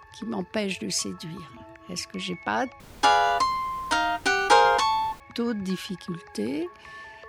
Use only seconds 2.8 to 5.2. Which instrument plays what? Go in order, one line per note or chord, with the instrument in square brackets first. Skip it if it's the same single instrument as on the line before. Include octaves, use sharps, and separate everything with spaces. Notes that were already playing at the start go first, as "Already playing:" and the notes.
[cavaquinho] G#4 B4 D5 F5
C6
D#4 F5
G4 F#5
G#4 A#4 C5 F5
A5 C#6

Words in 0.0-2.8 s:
qui m'empêche de séduire? Est-ce que j'ai pas